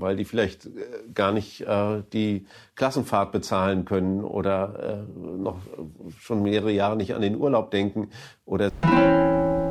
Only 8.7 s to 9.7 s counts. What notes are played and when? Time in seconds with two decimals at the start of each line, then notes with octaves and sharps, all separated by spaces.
8.83 E3
8.87 E4
8.92 C4
8.96 C#4